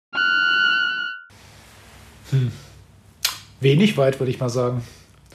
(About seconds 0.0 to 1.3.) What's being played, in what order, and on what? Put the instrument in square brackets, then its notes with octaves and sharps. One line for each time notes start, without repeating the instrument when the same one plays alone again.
[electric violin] F6 F#6